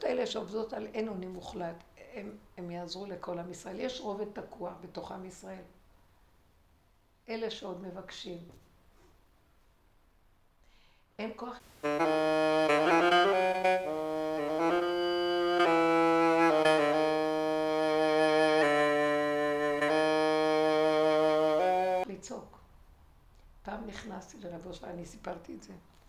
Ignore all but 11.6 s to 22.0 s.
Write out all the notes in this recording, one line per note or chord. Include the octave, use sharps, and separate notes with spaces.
D3
E3
D#3
D3
D#3
F3
E3
F3
F3
G3
F#3
F#3
F#3
D#3
D3
D#3
E3
F3
F3
F3
E3
D#3
D#3
D3
D#3
D3
D3
D#3
F#3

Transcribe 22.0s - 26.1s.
לצעוק. פעם נכנסתי לרב אושר, ואני סיפרתי את זה.